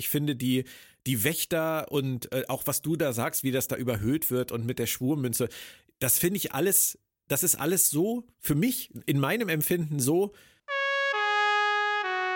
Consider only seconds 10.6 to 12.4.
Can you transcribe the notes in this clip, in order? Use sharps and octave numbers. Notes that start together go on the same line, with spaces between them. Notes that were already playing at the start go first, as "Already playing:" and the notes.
C#5
G#4
F#4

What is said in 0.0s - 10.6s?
Ich finde die, die Wächter und äh, auch was du da sagst, wie das da überhöht wird und mit der Schwurmünze, das finde ich alles, das ist alles so, für mich, in meinem Empfinden so